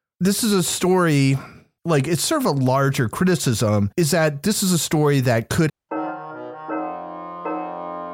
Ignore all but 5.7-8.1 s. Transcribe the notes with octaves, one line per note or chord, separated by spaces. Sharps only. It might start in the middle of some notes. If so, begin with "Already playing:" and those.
D#3 D#4 A#4 C#5 F#5 A#5
F3
D#3
B2
D#3
F2 D#4 A#4 C#5 F#5 A#5
D#4 A#4 C#5 F#5 A#5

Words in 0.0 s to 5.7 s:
this is a story like it's sort of a larger criticism is that this is a story that could